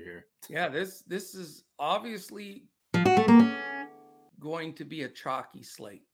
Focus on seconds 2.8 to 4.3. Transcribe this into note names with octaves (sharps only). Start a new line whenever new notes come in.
F3
F#4
A3
A#3
C#4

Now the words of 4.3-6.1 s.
going to be a chalky slate.